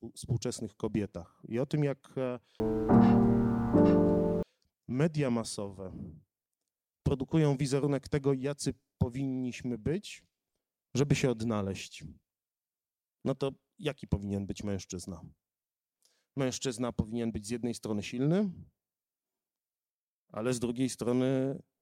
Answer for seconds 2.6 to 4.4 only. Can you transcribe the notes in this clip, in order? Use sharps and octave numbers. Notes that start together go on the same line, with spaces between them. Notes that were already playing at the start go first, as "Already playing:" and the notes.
Already playing: A2 A3 D#4
C2 A#2 G3 A#3
G2 F3 A3 D4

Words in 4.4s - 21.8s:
media masowe produkują wizerunek tego, jacy powinniśmy być, żeby się odnaleźć. No to jaki powinien być mężczyzna? Mężczyzna powinien być z jednej strony silny, ale z drugiej strony